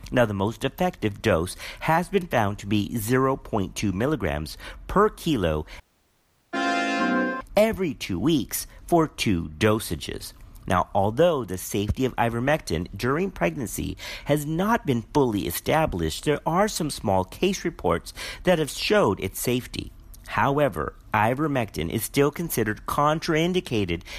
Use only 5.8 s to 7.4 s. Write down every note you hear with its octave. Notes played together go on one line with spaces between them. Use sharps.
A1 C4 F4
B1 C5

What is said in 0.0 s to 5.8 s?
Now, the most effective dose has been found to be 0.2 milligrams per kilo